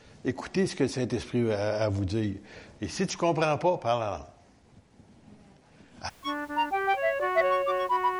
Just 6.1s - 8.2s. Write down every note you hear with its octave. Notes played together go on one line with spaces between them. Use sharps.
D4 C#6
D4
A#5
G4 G5
G5
C#5
E5
F#4 D5
E5
C#5
C#6
F#4 D6
C#6
F#4 B5
B5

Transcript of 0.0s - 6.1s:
Écoutez ce que le Saint-Esprit a à vous dire. Et si tu ne comprends pas, parle en.